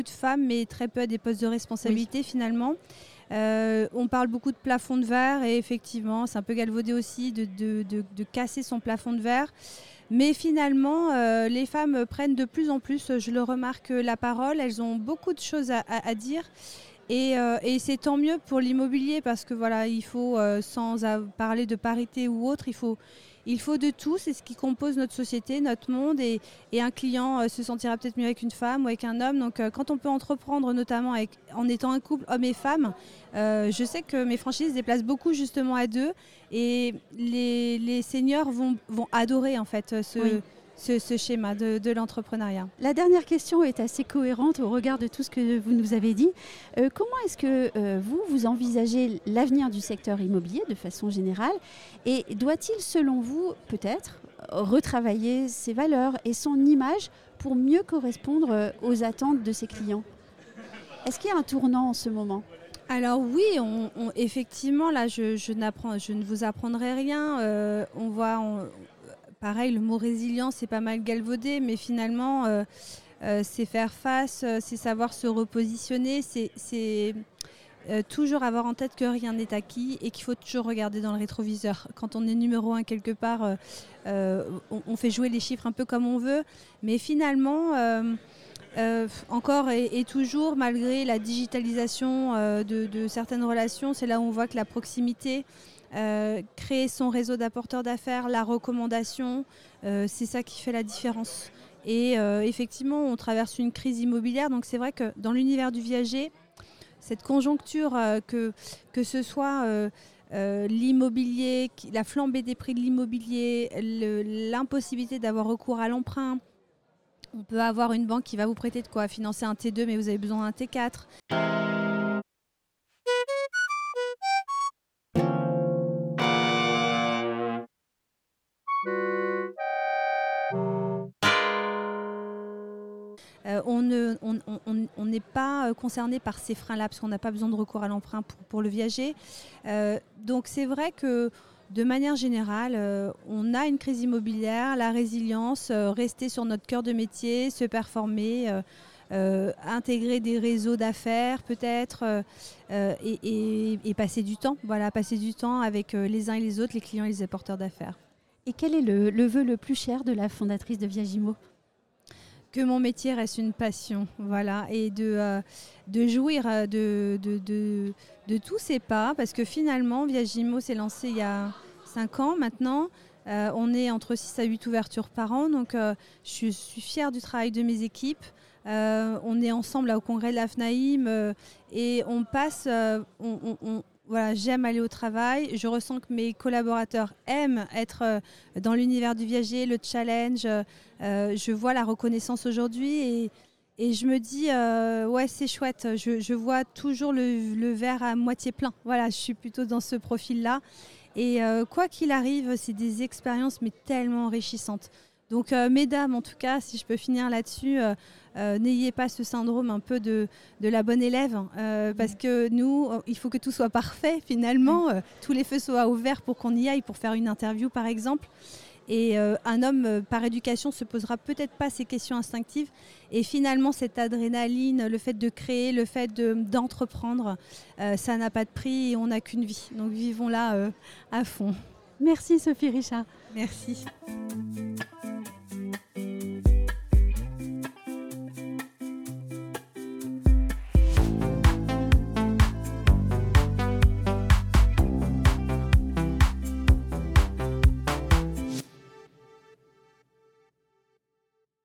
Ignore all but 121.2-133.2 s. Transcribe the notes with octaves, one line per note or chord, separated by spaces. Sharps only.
C3 E3 G#3 A#4
B4
C#5
F#6
D6
B4
G5
C#6
D3 E3 F3 A#3 C4 C#4
A#2 G#4 A#4 B4 F#5 D6
C#6
G3 F4 F#4 B4
C#5 D#5 F#5 G5
C3 D#3 F#3
G#3 F4 A#4 B4 D5